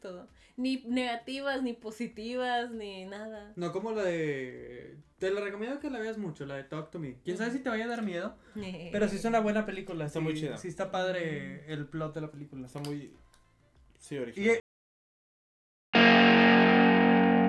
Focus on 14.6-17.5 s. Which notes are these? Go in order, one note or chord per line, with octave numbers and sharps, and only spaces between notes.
F#2 A#3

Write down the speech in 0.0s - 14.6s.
todo. Ni negativas, ni positivas, ni nada. No como la de. Te la recomiendo que la veas mucho, la de Talk to Me. Quién sabe si te vaya a dar miedo, pero sí es una buena película. Está sí- muy chida. Sí está padre el plot de la película. Está muy. Sí, Y, original.